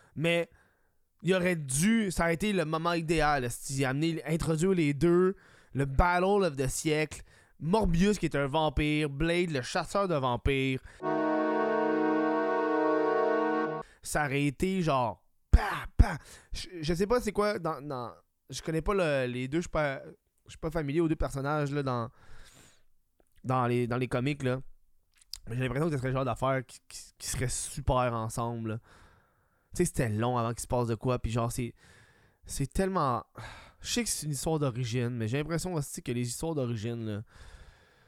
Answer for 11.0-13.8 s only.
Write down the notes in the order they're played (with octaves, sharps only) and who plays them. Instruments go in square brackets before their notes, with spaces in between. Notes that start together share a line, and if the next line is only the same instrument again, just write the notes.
[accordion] D#3 A3 D#4 F#4